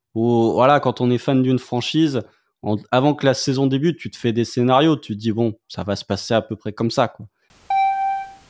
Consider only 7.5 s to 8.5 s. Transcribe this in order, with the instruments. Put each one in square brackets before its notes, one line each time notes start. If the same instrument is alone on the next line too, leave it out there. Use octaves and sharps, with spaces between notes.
[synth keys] G5